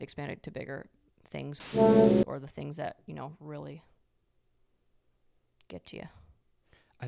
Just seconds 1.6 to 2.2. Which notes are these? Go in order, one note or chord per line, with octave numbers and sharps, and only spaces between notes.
C#2 B2 F#3 A3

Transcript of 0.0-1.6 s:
expand it to bigger things